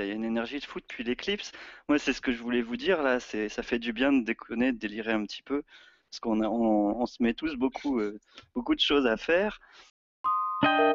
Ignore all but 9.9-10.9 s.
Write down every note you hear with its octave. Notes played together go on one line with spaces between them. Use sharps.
C6 D#6
D4 D#5 G5
A#4 E5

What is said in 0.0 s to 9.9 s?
Là, il y a une énergie de fou depuis l'éclipse. Moi, c'est ce que je voulais vous dire là. C'est ça fait du bien de déconner, de délirer un petit peu, parce qu'on on, on se met tous beaucoup, euh, beaucoup de choses à faire.